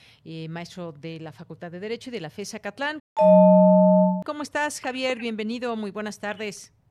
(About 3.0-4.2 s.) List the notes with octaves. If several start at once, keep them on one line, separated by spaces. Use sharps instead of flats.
F#3 D#5 A5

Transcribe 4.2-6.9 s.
¿Cómo estás, Javier? Bienvenido, muy buenas tardes.